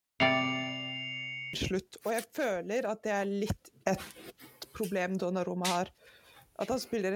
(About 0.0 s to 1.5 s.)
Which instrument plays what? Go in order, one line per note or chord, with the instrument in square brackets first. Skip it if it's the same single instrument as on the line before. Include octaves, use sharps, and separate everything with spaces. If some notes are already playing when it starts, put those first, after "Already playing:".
[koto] C3 G3 D5 [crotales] C7 C#7 F7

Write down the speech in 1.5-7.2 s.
slutt. Og jeg føler at det er litt et problem Donnarumma har. At han spiller